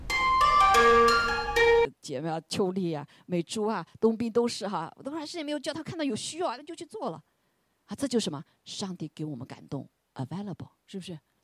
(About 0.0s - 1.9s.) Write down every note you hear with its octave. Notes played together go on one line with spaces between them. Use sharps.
C6
D5
G5
A#3
F6
G#5
A#4